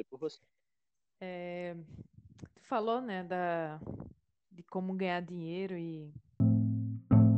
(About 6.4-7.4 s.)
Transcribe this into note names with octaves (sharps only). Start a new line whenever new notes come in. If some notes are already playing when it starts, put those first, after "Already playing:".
Already playing: A2 F3 A3 C4
A2 F3 A3 C4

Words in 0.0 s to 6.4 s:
por você. É, tu falou, né, da, de como ganhar dinheiro e